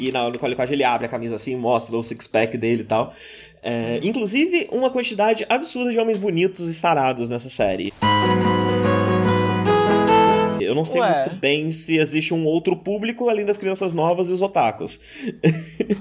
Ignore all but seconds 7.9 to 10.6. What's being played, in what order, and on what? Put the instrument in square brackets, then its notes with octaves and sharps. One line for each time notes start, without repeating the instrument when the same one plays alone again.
[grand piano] G#2 [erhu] B5
[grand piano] F#3 B3
[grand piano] G#2 [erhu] B5
[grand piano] F#3 B3
[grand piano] G#2 [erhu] C#5
[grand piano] F#3 B3
[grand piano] G#2 [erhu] B4
[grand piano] F#3 B3
[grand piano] E3 [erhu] G#4
[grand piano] G#3 B3 E4
[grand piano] E3 [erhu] A4
[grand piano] G#3 B3 E4